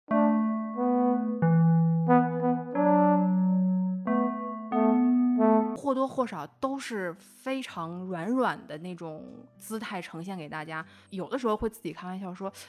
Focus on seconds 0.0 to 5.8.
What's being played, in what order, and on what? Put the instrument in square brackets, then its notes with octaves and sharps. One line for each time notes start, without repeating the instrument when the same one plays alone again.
[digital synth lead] A3 [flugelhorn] D4
[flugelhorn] B3
[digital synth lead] E3
[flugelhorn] B3
B3
[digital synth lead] F#3 [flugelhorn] D4
[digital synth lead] A3 [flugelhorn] B3
[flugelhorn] A3 [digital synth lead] B3
[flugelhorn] A3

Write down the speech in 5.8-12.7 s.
或多或少都是非常软软的那种姿态呈现给大家，有的时候会自己开玩笑说